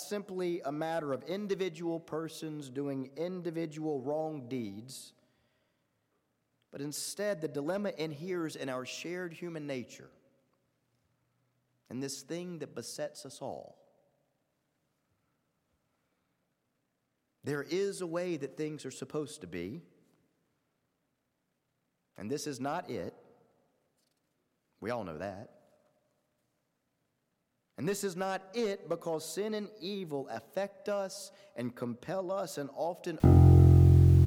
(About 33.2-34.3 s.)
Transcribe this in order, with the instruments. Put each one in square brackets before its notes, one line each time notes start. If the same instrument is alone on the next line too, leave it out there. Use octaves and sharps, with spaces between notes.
[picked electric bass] F1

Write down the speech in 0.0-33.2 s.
simply a matter of individual persons doing individual wrong deeds, but instead the dilemma inheres in our shared human nature and this thing that besets us all. There is a way that things are supposed to be, and this is not it. We all know that. And this is not it because sin and evil affect us and compel us and often